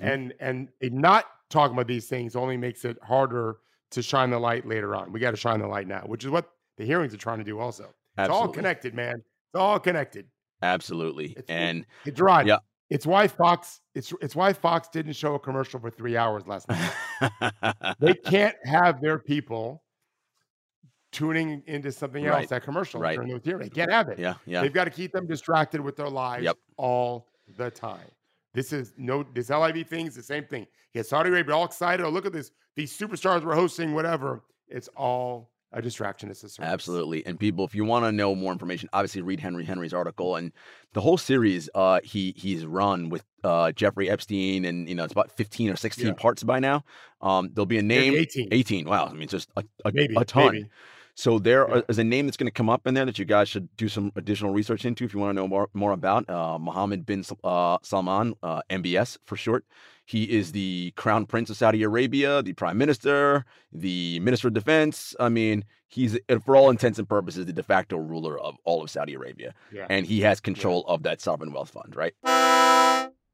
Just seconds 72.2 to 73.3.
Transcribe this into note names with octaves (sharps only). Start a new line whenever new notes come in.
C4 E4 B4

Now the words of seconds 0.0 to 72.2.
and and not talking about these things only makes it harder to shine the light later on. We got to shine the light now, which is what the hearings are trying to do. Also, it's all connected, man. It's all connected. Absolutely. It's- And It's Gerard. Yeah. It's why Fox. It's it's why Fox didn't show a commercial for three hours last night. they can't have their people tuning into something else. Right. That commercial Right. during those hearings. They can't have it. yeah, yeah. They've got to keep them distracted with their lives Yep. all the time. This is no this LIV thing is the same thing. Get Saudi Arabia all excited. Oh, look at this. These superstars we're hosting, whatever. It's all a distraction. It's a service. Absolutely. And people, if you want to know more information, obviously read Henry Henry's article and the whole series uh he he's run with uh Jeffrey Epstein and you know it's about 15 or 16 Yeah. parts by now. Um there'll be a Maybe name 18. 18. Wow. I mean just a, a, Maybe a ton. maybe. So there Yeah. is a name that's going to come up in there that you guys should do some additional research into if you want to know more more about uh, Mohammed bin uh, Salman, uh, MBS for short. He is the crown prince of Saudi Arabia, the prime minister, the minister of defense. I mean, he's uh, for all intents and purposes the de facto ruler of all of Saudi Arabia, Yeah. and he has control of that sovereign wealth fund, right?